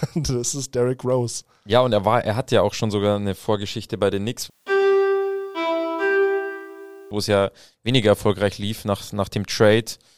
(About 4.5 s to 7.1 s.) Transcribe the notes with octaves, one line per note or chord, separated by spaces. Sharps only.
G4
E4
G4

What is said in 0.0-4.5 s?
Das ist Derrick Rose. Ja, und er war, er hat ja auch schon sogar eine Vorgeschichte bei den Knicks,